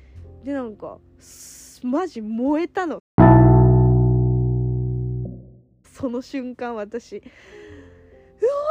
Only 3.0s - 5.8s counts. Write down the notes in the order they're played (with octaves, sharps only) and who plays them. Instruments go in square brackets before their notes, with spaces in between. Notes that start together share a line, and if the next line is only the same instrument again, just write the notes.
[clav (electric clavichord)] B1 E4 A5